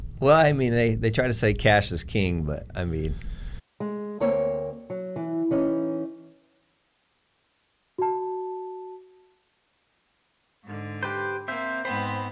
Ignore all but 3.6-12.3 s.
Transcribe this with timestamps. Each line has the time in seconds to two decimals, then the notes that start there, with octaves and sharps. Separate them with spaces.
3.80 G#3
4.20 D2 A#3 C4 C#5
4.90 F#3
5.16 E3
5.51 E3 C#4 D#4
7.98 F#4 A5
10.65 G#2 D3
11.03 G4 B4 C5
11.48 A#3 C4 C5 E5
11.85 G#2 B3 C4 C5 B5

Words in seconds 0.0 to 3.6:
well i mean they, they try to say cash is king but i mean